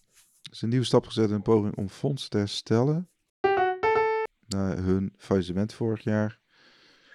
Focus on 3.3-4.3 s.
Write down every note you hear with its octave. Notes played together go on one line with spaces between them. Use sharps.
G4
F#4
A4
A4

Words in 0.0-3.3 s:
Is een nieuwe stap gezet in een poging om fondsen te herstellen